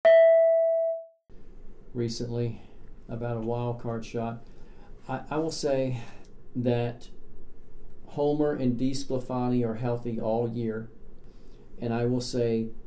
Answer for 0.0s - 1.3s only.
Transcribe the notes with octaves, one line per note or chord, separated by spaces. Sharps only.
E5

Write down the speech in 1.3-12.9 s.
recently about a wild card shot. I, I will say that Homer and DeSclafani are healthy all year, and I will say